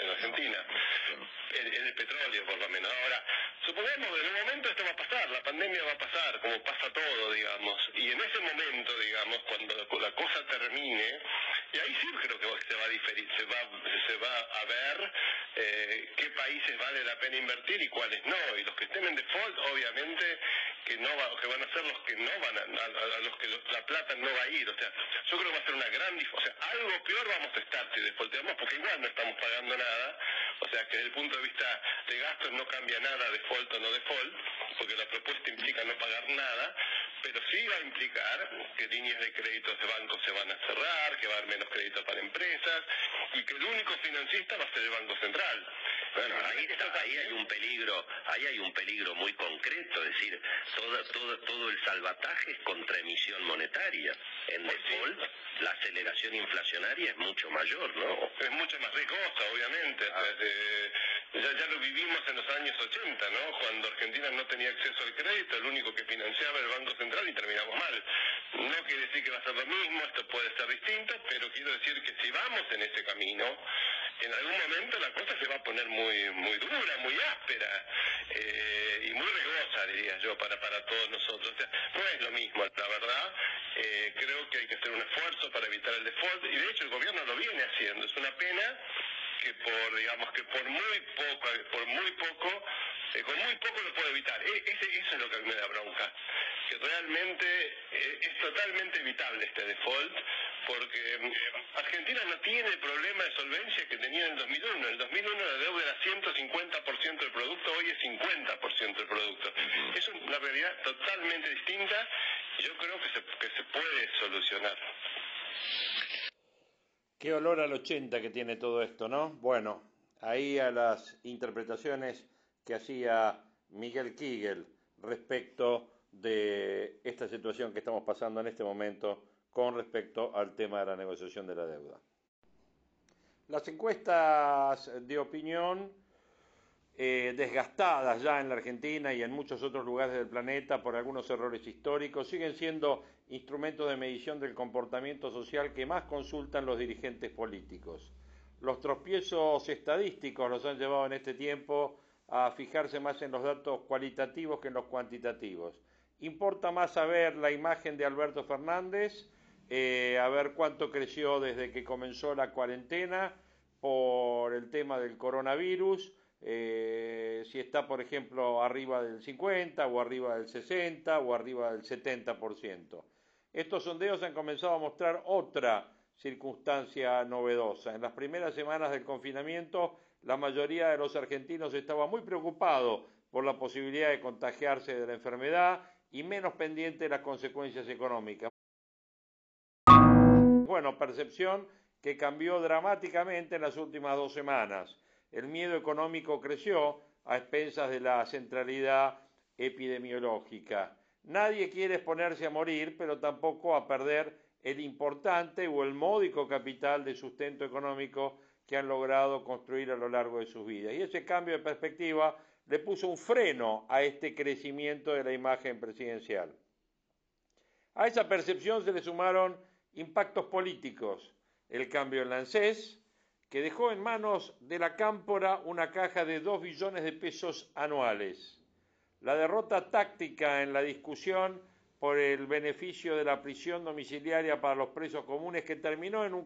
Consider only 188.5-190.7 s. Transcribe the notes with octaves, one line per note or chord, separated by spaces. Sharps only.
A1 D#3 B3 C#6 D#6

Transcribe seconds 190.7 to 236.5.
Bueno, percepción que cambió dramáticamente en las últimas dos semanas. El miedo económico creció a expensas de la centralidad epidemiológica. Nadie quiere exponerse a morir, pero tampoco a perder el importante o el módico capital de sustento económico que han logrado construir a lo largo de sus vidas. Y ese cambio de perspectiva le puso un freno a este crecimiento de la imagen presidencial. A esa percepción se le sumaron impactos políticos, el cambio en la que dejó en manos de la cámpora una caja de dos billones de pesos anuales, la derrota táctica en la discusión por el beneficio de la prisión domiciliaria para los presos comunes que terminó en un